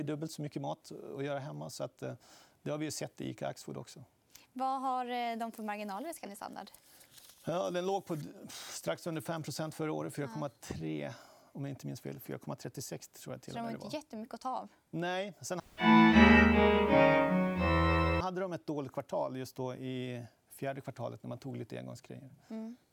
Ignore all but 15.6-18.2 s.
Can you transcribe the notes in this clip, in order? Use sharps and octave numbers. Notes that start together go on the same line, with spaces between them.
E3 A3 E4 F#5 A5
D#2 G#3 A#3 B5 E6 G6
G3 G#3 A#3
D#3 C#4 D#4
F#3
E2 C5 E6